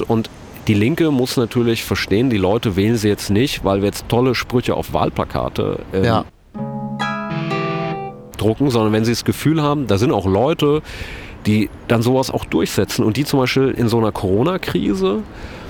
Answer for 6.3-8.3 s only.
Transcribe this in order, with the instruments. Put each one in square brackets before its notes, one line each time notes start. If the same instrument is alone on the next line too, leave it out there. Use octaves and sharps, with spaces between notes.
[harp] C#3 G#3 [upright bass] A3
[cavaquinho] E5 G#5 B5 [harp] D#6 F6 D7
[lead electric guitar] C2 E3 [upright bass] D3
[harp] E1 [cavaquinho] G4